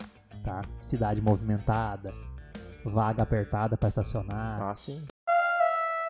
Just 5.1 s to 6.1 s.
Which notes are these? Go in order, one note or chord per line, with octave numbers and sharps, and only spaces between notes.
F5
E5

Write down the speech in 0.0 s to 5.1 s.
tá? Cidade movimentada, vaga apertada pra estacionar, Ah, sim.